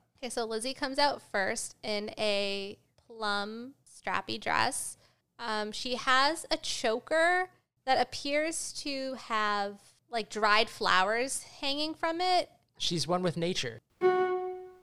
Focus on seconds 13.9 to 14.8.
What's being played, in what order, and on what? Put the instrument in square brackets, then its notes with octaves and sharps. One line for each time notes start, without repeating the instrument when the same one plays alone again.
[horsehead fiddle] F#4